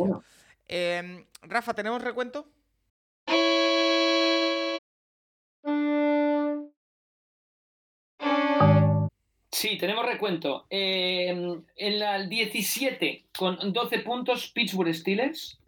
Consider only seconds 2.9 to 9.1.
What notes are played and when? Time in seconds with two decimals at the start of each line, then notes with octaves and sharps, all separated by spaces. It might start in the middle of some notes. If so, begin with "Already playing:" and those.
3.28 E4 C#5
5.66 D4
8.21 C#4 D4
8.60 G#2 D#3 G#3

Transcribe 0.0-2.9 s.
bueno. Eh, Rafa, ¿tenemos recuento?